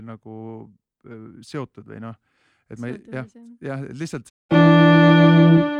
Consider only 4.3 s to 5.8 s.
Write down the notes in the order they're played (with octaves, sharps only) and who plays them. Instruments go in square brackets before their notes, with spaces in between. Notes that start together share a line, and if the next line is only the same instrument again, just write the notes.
[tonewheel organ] E3 [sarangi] D4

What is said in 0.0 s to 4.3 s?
nagu äh, seotud või noh et ma jah, jah, lihtsalt